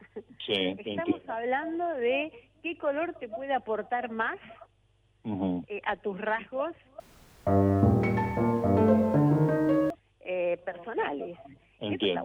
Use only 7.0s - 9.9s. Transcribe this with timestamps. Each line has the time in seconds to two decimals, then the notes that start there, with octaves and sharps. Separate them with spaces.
7.47 G2
7.83 D#1
8.03 C#7
8.17 A5
8.37 A#2
8.64 G2
8.77 A3
8.88 C5
9.14 D3
9.31 D#3
9.48 D#4
9.69 C#5